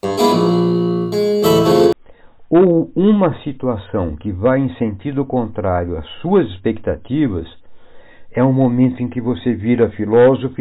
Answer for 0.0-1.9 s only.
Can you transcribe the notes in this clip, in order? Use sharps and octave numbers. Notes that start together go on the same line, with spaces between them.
G2
G#3 A#3 B3 E4 G#4
A#1
G#3
A1 D2 A4 D#5 E5 B5
F2 C#3 F3 A3